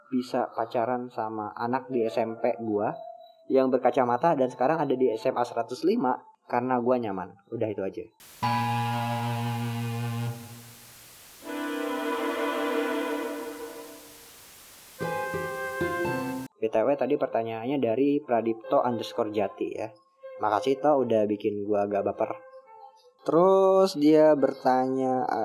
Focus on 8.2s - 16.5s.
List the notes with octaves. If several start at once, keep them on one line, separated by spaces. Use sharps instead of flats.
A#2 G#5 B5
C4 D4 E4 A#4 B4
G4 B4 C5 G#5
G4
F4
C3 B3 A5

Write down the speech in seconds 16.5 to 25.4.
BTW tadi pertanyaannya dari Pradipto underscore Jati ya. Makasih toh udah bikin gue agak baper. Terus dia bertanya